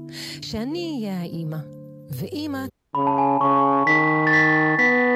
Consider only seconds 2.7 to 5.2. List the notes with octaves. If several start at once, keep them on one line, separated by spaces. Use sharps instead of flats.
C#3 B5
A5
G#5
C#3 C#6
D#3 B6
A6
B6
B3 B6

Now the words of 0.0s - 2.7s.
שאני אהיה האימא, ואימא